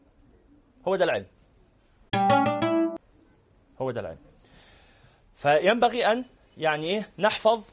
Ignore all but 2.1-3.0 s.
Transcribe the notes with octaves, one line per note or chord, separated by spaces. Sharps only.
G3
C#4
D4
E4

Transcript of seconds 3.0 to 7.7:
هو ده العلم. فينبغي أن يعني إيه؟ نحفظ